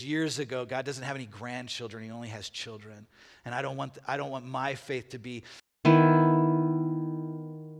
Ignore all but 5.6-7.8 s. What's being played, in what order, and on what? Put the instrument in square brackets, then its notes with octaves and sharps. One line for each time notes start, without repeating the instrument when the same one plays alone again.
[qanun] D#3 B3 E4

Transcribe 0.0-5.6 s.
years ago God doesn't have any grandchildren, He only has children. And I don't want, I don't want my faith to be,